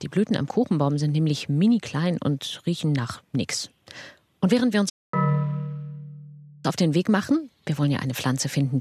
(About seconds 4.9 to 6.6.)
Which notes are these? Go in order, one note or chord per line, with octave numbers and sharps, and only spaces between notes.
D3 F#3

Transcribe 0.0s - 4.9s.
die Blüten am Kuchenbaum sind nämlich mini klein und riechen nach nix. Und während wir uns